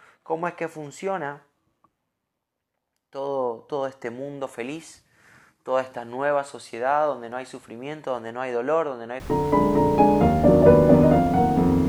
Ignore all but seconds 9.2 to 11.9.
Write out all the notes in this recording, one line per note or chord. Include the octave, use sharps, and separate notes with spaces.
D3 A#5
G#3 D4 B5
D3 A#5
G#3 D4 G#5
D#2 F5
D#3 F#3 B3 D4 D5
D5
D#2 B4
D#3 F#3 B3 D4 D5
D#5
F2 F5
D#3 A#3 F#5
F2